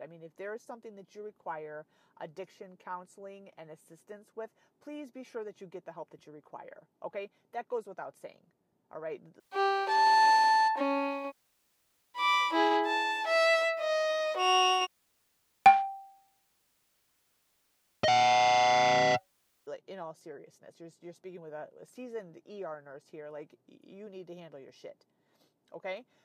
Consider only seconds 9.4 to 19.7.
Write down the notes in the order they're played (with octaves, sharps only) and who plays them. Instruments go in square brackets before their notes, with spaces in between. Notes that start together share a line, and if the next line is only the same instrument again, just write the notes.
[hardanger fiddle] G4
A5
C#4
[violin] B5 D6
E4 G#4
A5
E5
D#5
F#4 F7
[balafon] G5
[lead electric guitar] D#5 F#5